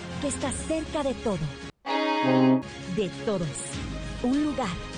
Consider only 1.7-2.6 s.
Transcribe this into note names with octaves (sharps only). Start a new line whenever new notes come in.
C#4 D#4 G#4
C3 C4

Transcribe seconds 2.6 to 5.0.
de todos. Un lugar